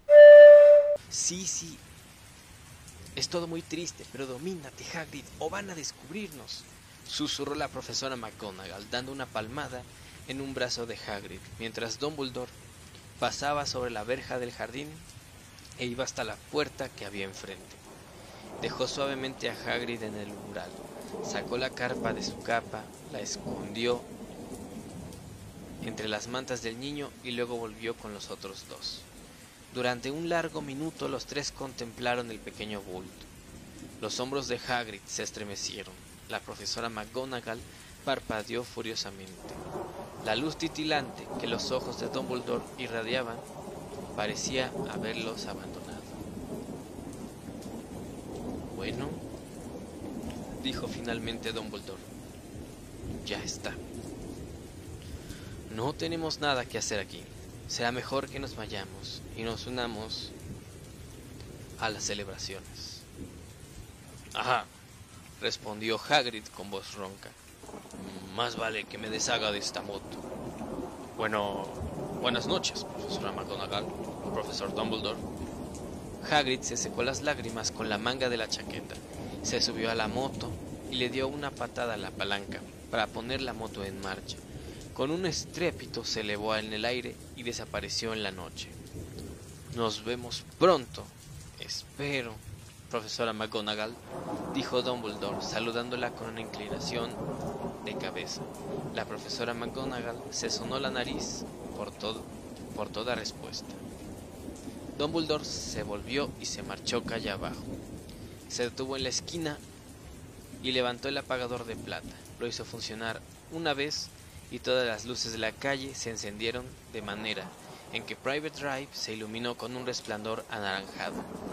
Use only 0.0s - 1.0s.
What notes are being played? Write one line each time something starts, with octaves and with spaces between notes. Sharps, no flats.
D5